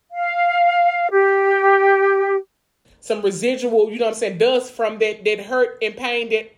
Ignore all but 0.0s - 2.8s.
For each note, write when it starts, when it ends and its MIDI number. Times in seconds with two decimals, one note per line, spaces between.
0.12 1.07 77
1.12 2.37 67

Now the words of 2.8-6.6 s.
some residual, you know what I'm saying, dust from that that hurt and pain that